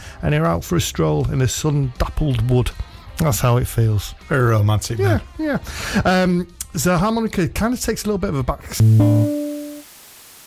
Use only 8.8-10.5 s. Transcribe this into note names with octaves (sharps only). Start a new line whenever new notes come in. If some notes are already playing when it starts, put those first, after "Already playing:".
Already playing: A2
D4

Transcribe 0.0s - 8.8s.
and you're out for a stroll in a sun dappled wood. That's how it feels. Very romantic, Yeah, yeah. Um, so harmonica kind of takes a little bit of a back